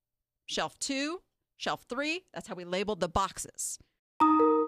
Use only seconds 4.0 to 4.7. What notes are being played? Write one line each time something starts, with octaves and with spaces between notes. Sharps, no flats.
D#4 A#5 D#6
A#4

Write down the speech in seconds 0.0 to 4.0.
shelf two, shelf three. That's how we labeled the boxes